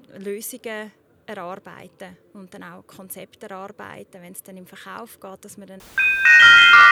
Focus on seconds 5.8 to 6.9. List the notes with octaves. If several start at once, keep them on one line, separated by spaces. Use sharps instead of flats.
G6 D#7
F#6 A#6 D#7 E7
F6 A#6 B6 G7
G6 C7 G7
D6 F6 F#6 C7 G7